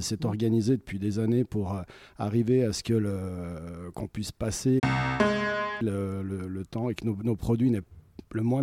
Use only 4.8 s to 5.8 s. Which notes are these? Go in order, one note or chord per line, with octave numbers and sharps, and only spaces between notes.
C2
G#3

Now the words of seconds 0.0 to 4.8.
et s'est Mm. organisée depuis des années pour euh, arriver à ce que qu'on puisse passer